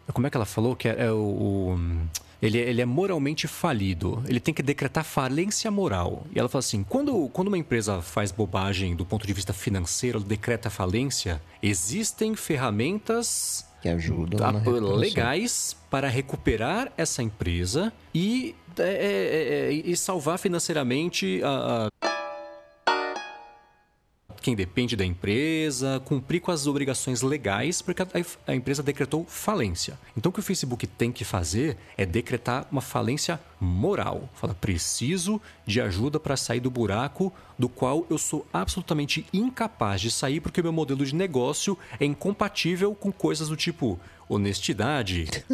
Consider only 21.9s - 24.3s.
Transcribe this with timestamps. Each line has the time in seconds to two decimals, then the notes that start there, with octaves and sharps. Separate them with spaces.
22.02 E4 D5 G#5
22.87 D4 F#4 A#4 D#5
23.16 G#5